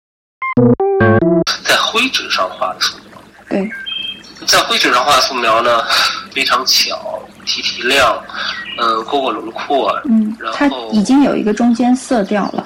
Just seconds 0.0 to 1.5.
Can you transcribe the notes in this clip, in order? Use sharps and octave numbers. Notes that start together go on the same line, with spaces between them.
C6
B2 A#3 B3
G4
G#2 A3 F4 C#5 G5
F3 E4